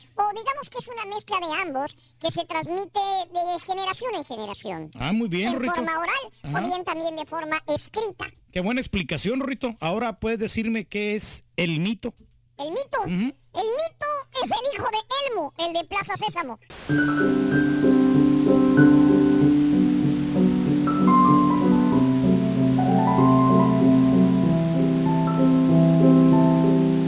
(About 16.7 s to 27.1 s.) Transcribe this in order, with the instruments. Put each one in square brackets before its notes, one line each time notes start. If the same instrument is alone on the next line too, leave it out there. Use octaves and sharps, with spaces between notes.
[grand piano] D3 G6
F#6
E6
G3 C4 F#6
D3 G6
G3 C4
D3
G3 C4
D3 F#6
G3 C4
D3
F#3 B3
D3
F#3 B3
D3
E6
F#3 B3
C6
D6
D3 C6
B5
F#3 B3
A5
C3 B5
F#3 A3
C3
F#5
F#3 A3 G5
A5
B5
C3 C6
C6
F#3 A3
B5
C3
F#3 A3
E3
G3 C4
E3 A5
E6
G3 C4
E3
G3 C4
E3 A5
G3 C4